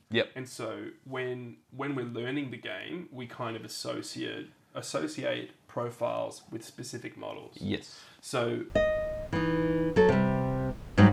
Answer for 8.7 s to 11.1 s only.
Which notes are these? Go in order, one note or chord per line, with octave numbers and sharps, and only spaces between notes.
D#5
E3 D#4
F#3 A4
C3 G3
G#2 F#3 G3 D#4